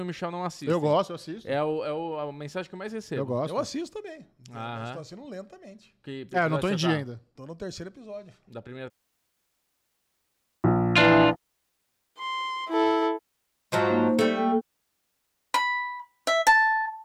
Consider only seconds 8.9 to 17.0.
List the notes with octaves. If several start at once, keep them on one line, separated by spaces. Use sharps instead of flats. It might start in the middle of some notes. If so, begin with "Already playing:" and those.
A#1
E3 D4 F4
C6
E4 A4
G#2 F3 F#3
A#3 D#4 C5
G3 A3
A#3 A4 G5
B5
E5
A5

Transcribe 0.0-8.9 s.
e o Michel não assistem. Eu gosto, eu assisto. É, o, é o- a mensagem que eu mais recebo. Eu gosto. Eu assisto também. Aham. Eu estou assistindo lentamente. Que É, eu não tô em dia tá? ainda. Tô no terceiro episódio. Da primeira